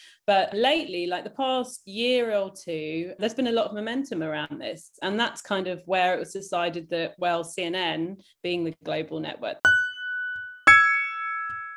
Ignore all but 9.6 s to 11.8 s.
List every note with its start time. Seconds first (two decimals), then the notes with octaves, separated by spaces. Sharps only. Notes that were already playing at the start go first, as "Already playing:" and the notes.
9.65 F#6
10.67 E6 G#6 C#7